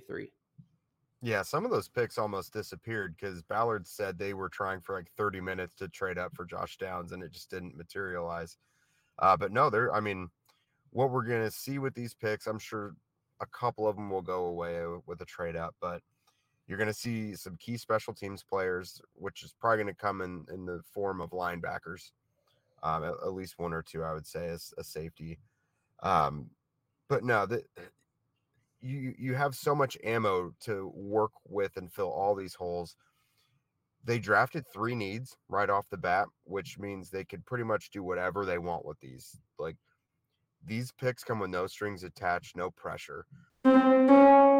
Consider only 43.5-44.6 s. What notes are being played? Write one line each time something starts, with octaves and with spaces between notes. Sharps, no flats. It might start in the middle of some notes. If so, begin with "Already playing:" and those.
C4
C#4